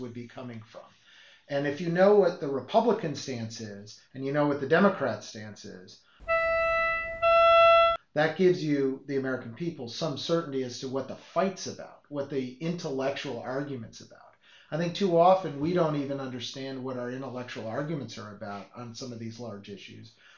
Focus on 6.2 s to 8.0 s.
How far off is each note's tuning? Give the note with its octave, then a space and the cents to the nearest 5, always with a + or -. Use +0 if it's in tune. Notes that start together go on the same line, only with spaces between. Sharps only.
E5 +5
E5 +30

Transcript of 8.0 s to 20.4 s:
that gives you, the American people, some certainty as to what the fight's about, what the intellectual argument's about. I think too often we don't even understand what our intellectual arguments are about on some of these large issues.